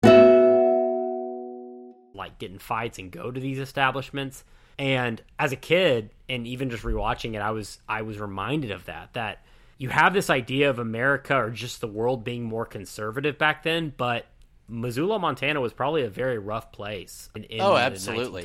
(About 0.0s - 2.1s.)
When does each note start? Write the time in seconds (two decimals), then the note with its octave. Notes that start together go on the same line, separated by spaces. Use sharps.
0.03 B3 F#4 E5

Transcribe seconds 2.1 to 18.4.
like get in fights and go to these establishments. And as a kid, and even just rewatching it, I was I was reminded of that. That you have this idea of America or just the world being more conservative back then, but Missoula, Montana was probably a very rough place in, in oh, absolutely.